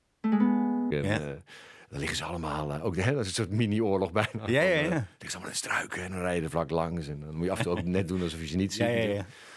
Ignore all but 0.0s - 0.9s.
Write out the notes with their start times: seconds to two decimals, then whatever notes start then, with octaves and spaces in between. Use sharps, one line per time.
0.24 A3
0.32 G#3
0.40 B3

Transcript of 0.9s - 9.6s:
En, ja. dan liggen ze allemaal... ook de, dat is een soort mini-oorlog bijna. Ja, ja, ja. Dan, liggen ze allemaal in struiken en dan rijden vlak langs. En dan moet je af en toe ook net doen alsof je ze niet ziet. Ja, ja, ja.